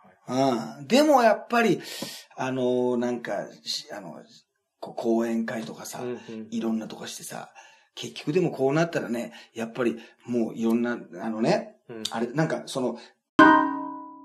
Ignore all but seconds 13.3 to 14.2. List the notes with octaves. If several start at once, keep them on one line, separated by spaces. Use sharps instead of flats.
C#4 D#4 B5 C6 F#6 G6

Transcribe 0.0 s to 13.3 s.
いはい。うん。でもやっぱり、あの、なんか、あの、講演会とかさ、うんうん、いろんなとこしてさ、結局でもこうなったらね、やっぱりもういろんな、あのね、うん、あれ、なんかその、